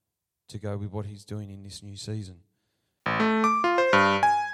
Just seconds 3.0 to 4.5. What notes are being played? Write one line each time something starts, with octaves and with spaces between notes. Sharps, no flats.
A1
A3
D6
F4
C5
G2
G#5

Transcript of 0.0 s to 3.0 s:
to go with what He's doing in this new season.